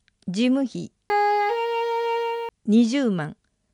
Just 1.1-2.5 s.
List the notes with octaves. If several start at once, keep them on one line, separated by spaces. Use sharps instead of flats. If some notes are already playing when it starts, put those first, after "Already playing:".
Already playing: G#4
A#4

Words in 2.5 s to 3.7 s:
20万、